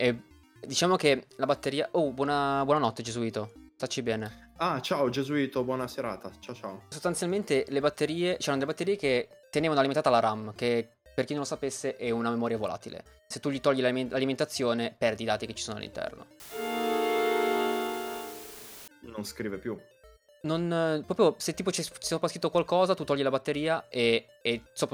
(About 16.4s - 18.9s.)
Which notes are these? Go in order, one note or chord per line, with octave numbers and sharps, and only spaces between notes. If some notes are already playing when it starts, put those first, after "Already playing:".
A#3 D#4 F#4 G#4 A4 F5